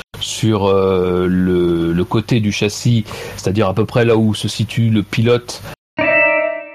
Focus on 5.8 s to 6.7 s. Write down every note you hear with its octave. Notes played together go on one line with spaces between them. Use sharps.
D#4 D5 E5